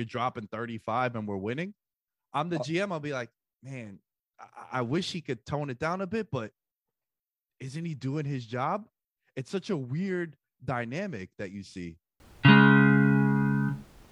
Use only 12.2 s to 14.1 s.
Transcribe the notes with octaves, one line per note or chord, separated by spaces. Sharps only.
C#3 G#3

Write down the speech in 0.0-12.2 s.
dropping 35 and we're winning, I'm the uh, GM. I'll be like, man, I, I wish he could tone it down a bit, but isn't he doing his job? It's such a weird dynamic that you see.